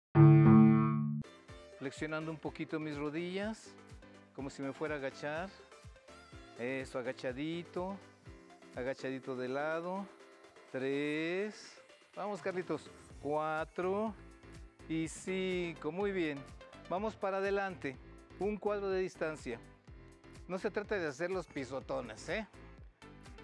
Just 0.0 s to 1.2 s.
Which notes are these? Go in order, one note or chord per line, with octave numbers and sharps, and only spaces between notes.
A2 D3
A2 A3